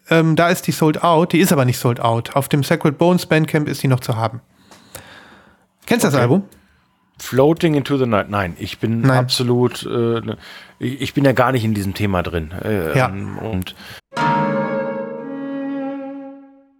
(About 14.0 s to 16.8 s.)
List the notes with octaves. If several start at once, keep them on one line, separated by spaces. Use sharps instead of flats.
D3 D#3 G#3 A#3 C#5
C#4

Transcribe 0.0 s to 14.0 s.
Ähm, da ist die sold out. Die ist aber nicht sold out. Auf dem Sacred Bones Bandcamp ist die noch zu haben. Kennst du das Okay. Album? Floating into the Night. Nein, ich bin Nein. absolut, äh, ich bin ja gar nicht in diesem Thema drin. Äh, Ja. ähm, Und